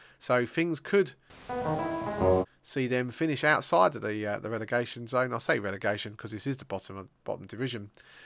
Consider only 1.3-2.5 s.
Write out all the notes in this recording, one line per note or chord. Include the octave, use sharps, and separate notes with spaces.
B3
D#3
E4
G#3
F#2